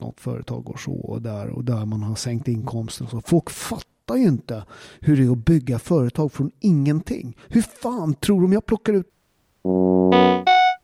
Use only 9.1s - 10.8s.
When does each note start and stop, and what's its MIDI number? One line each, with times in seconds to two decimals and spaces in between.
9.66 10.40 42
10.12 10.36 59
10.47 10.69 78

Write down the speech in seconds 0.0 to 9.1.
något företag går så och där och där man har sänkt inkomsten och så. Folk fattar ju inte hur det är att bygga företag från ingenting. Hur fan tror du om jag plockar ut